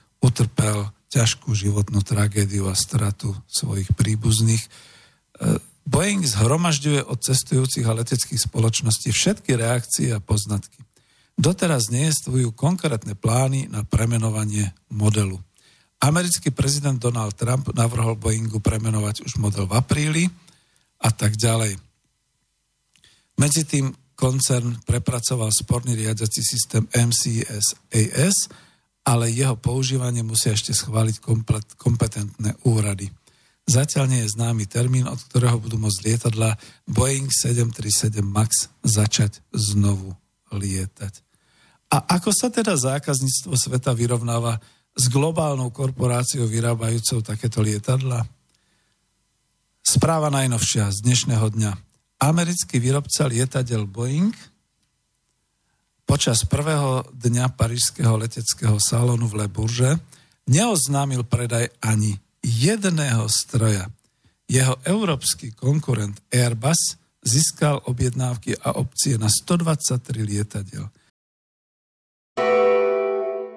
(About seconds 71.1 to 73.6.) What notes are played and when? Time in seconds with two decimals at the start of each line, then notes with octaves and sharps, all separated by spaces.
72.37 A3 F#4 G4 B4